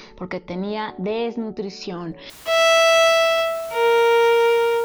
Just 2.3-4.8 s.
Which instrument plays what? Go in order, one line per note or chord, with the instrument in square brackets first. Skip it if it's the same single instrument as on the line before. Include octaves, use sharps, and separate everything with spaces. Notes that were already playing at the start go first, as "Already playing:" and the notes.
[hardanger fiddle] E5
A#4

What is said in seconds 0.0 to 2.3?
porque tenía desnutrición.